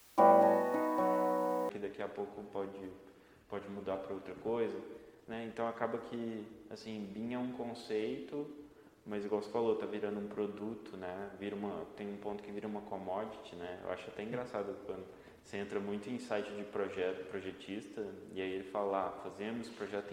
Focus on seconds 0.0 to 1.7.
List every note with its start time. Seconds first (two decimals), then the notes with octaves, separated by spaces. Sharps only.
0.18 A2 G3 B3 F#4
0.41 D#5 G#5 A5
0.74 D#4 B4
0.98 F#3